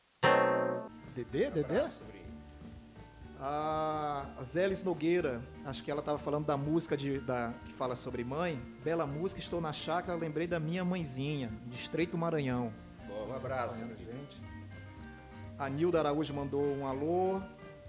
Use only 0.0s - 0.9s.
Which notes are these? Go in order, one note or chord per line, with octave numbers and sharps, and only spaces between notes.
B2 F#3 A3 C4 D#4